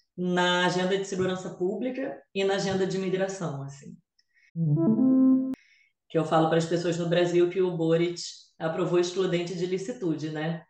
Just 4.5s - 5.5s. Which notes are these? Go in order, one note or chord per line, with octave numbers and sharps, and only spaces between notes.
E3
D3
E4
A3
C4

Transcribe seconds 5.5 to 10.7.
Que eu falo para as pessoas no Brasil que o Boric aprovou excludente de licitude, né?